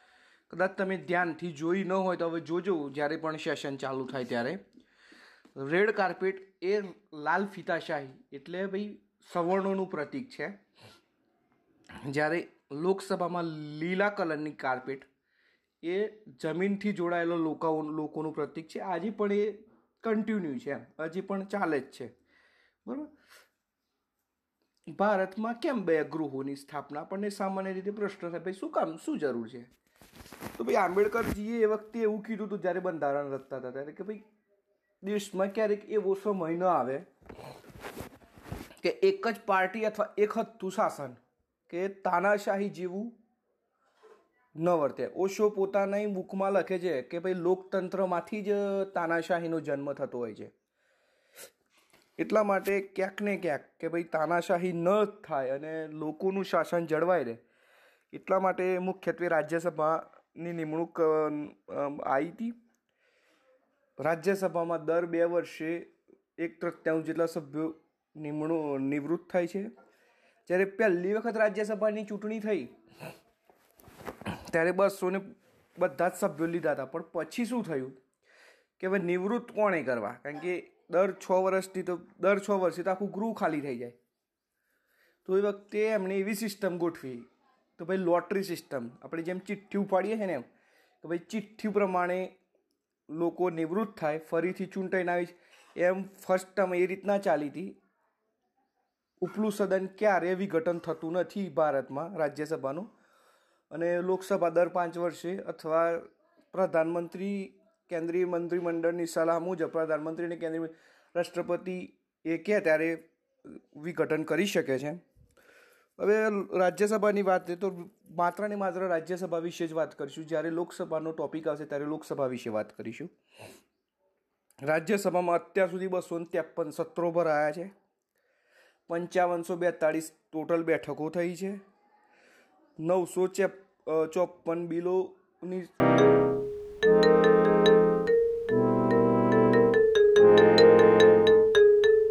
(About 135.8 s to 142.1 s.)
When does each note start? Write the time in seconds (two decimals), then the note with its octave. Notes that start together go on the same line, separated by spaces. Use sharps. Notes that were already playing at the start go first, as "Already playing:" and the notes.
Already playing: C3 E3 G3 A#3 D#4
135.98 G#4
136.82 F3 G#3 C4 D#4 A4
137.03 A#4
137.24 A4
137.45 G#4
137.66 A4
138.07 A#4
138.49 B2 G3 C4 E4 A4
138.91 A#4
139.32 A4
139.53 A#4
139.74 A4
139.95 G#4
140.16 A2 F3 G#3 C4 D#4 G#4
140.38 A4
140.58 A#4
140.79 A4
141.00 A4
141.27 A4
141.55 G#4
141.84 A4